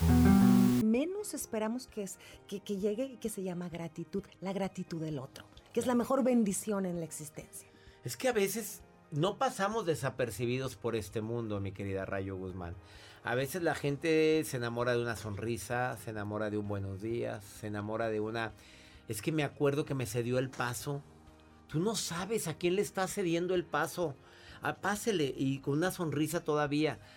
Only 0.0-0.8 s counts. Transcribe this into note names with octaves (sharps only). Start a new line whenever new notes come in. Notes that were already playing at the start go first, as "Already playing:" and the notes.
Already playing: E2
B2
G3
B2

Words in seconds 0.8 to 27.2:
menos esperamos que, es, que, que llegue y que se llama gratitud, la gratitud del otro, que es la mejor bendición en la existencia. Es que a veces no pasamos desapercibidos por este mundo, mi querida Rayo Guzmán. A veces la gente se enamora de una sonrisa, se enamora de un buenos días, se enamora de una... Es que me acuerdo que me cedió el paso. Tú no sabes a quién le estás cediendo el paso. Ah, pásele y con una sonrisa todavía.